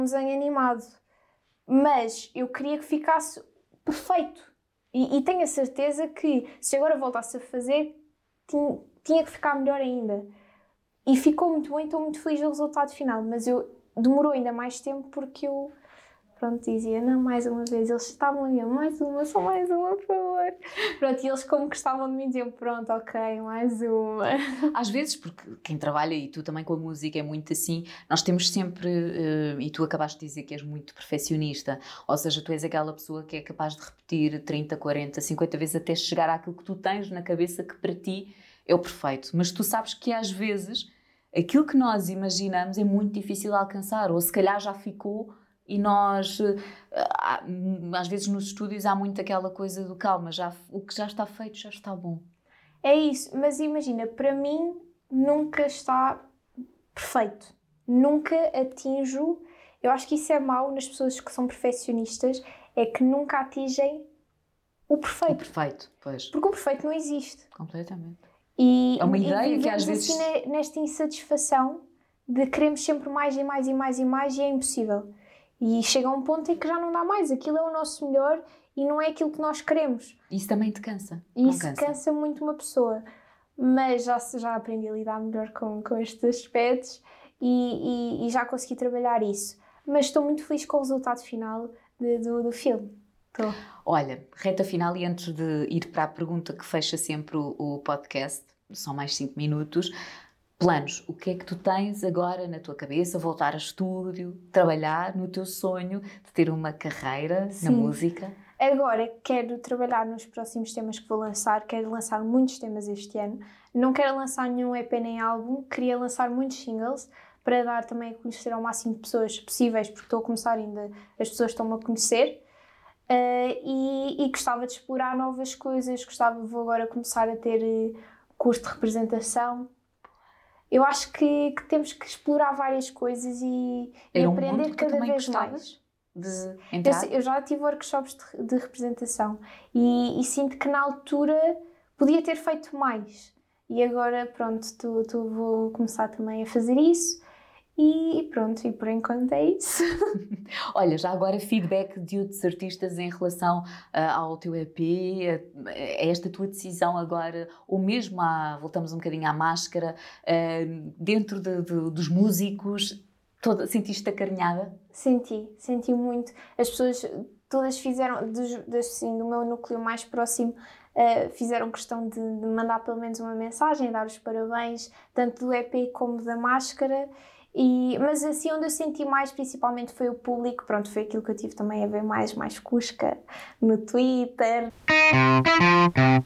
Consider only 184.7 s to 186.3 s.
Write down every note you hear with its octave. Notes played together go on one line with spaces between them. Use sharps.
D#4
C3
E4 E5
F3
C3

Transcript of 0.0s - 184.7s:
desenho animado. Mas eu queria que ficasse perfeito. E, e tenho a certeza que se agora voltasse a fazer, tinha, tinha que ficar melhor ainda. E ficou muito bom estou muito feliz do resultado final, mas eu demorou ainda mais tempo porque eu pronto, dizia, não, mais uma vez, eles estavam ali, mais uma, só mais uma, por favor. Pronto, e eles como gostavam de mim diziam, pronto, ok, mais uma. Às vezes, porque quem trabalha, e tu também com a música, é muito assim, nós temos sempre, uh, e tu acabaste de dizer que és muito perfeccionista, ou seja, tu és aquela pessoa que é capaz de repetir 30, 40, 50 vezes até chegar àquilo que tu tens na cabeça que para ti é o perfeito. Mas tu sabes que às vezes aquilo que nós imaginamos é muito difícil alcançar, ou se calhar já ficou e nós eh, às vezes nos estúdios há muito aquela coisa do calma, já, o que já está feito já está bom. É isso, mas imagina, para mim nunca está perfeito. Nunca atinjo. Eu acho que isso é mau nas pessoas que são perfeccionistas, é que nunca atingem o perfeito. O perfeito, pois. Porque o perfeito não existe. Completamente. E, é uma ideia que às vezes. Assim, nesta insatisfação de queremos sempre mais e mais e mais e mais e é impossível. E chega a um ponto em que já não dá mais. Aquilo é o nosso melhor e não é aquilo que nós queremos. Isso também te cansa. Isso cansa. cansa muito uma pessoa. Mas já, já aprendi a lidar melhor com, com estes aspectos e, e, e já consegui trabalhar isso. Mas estou muito feliz com o resultado final de, do, do filme. Estou. Olha, reta final e antes de ir para a pergunta que fecha sempre o, o podcast, são mais 5 minutos, planos. O que é que tu tens agora na tua cabeça? Voltar a estúdio, trabalhar no teu sonho de ter uma carreira Sim. na música? Agora quero trabalhar nos próximos temas que vou lançar. Quero lançar muitos temas este ano. Não quero lançar nenhum EP nem álbum. Queria lançar muitos singles para dar também a conhecer ao máximo de pessoas possíveis, porque estou a começar ainda, as pessoas estão-me a conhecer. Uh, e, e, gostava de explorar novas coisas. Gostava, vou agora começar a ter uh, curso de representação eu acho que, que, temos que explorar várias coisas e, e um aprender cada vez mais. de entrar? Eu, eu já tive workshops de, de representação e, e, sinto que na altura podia ter feito mais. E agora, pronto, tu, tu vou começar também a fazer isso. E pronto, e por enquanto é isso. Olha, já agora feedback de outros artistas em relação uh, ao teu EP, a, a, esta tua decisão agora, ou mesmo a, voltamos um bocadinho à máscara, uh, dentro de, de, dos músicos, toda, sentiste acarinhada? Senti, senti muito. As pessoas todas fizeram, dos, assim, do meu núcleo mais próximo, uh, fizeram questão de, de mandar pelo menos uma mensagem, dar os parabéns, tanto do EP como da máscara. E, mas assim, onde eu senti mais principalmente foi o público, pronto, foi aquilo que eu tive também a ver mais, mais cusca no Twitter,